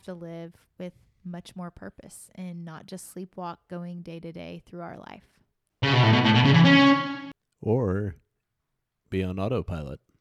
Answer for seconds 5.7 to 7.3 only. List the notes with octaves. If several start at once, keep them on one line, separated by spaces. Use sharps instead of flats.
C#3
B2
A2
B2
A2
B2
C#3
E3
C#4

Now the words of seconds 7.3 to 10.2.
Or be on autopilot,